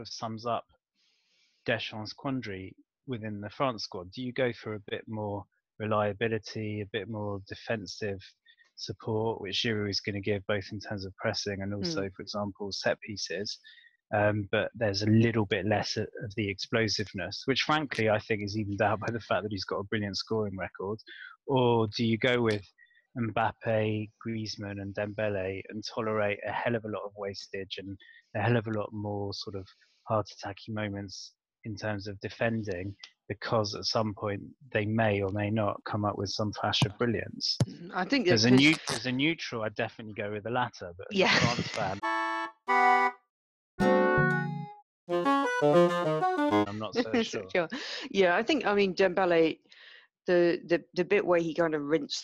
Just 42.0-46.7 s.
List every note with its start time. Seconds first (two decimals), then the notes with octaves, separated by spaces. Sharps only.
42.03 E4 A5 C#6
42.68 B3 G4 F#5 B5
43.80 G3 A3 B3 C4 D4 F#4
44.17 D3 F3 A#3
44.30 G#4
45.09 F3
45.23 C#4
45.44 B4
45.61 D3
45.73 F3
45.87 F3
46.03 D#3
46.20 F#4
46.36 D4
46.49 G#2